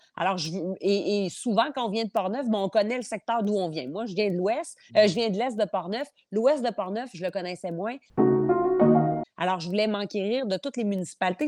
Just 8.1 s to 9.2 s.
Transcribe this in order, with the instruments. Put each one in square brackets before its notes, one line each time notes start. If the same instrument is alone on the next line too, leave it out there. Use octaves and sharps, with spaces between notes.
[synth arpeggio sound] C#3 A3 D#4 [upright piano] F#4
[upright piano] F4
F#4
[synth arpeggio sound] D#3 A#3 D#4 F#4 [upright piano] D#5
[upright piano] F5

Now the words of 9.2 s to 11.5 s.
Alors, je voulais m'enquérir de toutes les municipalités.